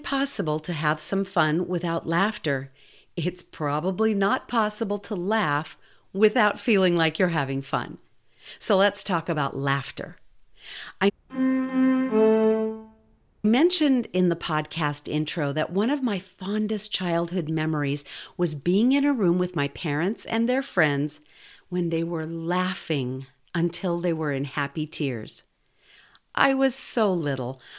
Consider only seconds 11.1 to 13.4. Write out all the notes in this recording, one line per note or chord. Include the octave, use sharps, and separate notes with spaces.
C4
C4
A3